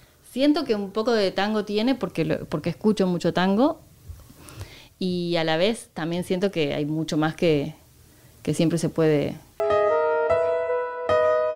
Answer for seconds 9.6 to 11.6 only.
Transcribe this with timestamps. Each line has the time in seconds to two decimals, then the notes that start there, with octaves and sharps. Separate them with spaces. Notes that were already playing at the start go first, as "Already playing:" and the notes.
Already playing: G#4 E5
9.70 D#5
9.90 A#4
10.30 B4 E5
10.69 B4
11.09 B4 D#5